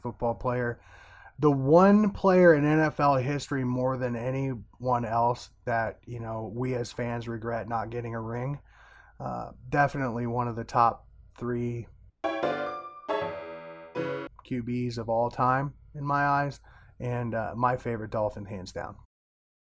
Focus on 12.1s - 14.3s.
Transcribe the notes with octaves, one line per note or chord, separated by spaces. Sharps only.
E4 C#5 G5
D3 B3 F4 C5 D5
D6
D#4 G#4 C#5 E5 A5
E2
C#3 E3 B4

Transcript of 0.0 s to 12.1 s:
football player. The one player in NFL history more than anyone else that, you know, we as fans regret not getting a ring. Uh, definitely one of the top three